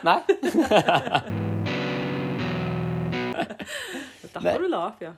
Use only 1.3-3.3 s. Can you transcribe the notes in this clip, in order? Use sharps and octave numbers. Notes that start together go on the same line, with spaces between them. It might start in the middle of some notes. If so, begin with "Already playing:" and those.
Already playing: G#2 E3 B3
C#3 F#3 B3 D4
E2 B2 F#3
F#3 B3 F#4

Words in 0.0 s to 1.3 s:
Nei?